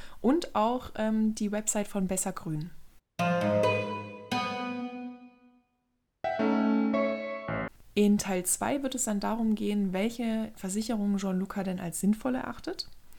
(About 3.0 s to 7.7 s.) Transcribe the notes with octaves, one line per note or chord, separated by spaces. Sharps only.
F3
G#2
B4
B3
E5 F#5 G5
A3 C#4 D#4
C#5 E5 C#6
A1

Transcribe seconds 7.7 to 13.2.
In Teil 2 wird es dann darum gehen, welche Versicherungen Jean-Luc denn als sinnvoll erachtet